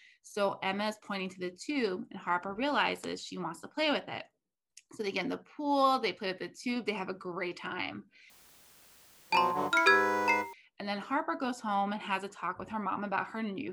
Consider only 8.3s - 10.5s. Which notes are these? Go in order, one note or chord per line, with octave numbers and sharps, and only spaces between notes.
B2 F3 F#3 A5 A#5 C6
G2 D3 F#3
E4 F6 C#7
G#2 G4 B4 E6 G#6
A#5 C7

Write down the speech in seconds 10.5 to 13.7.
And then Harper goes home and has a talk with her mom about her new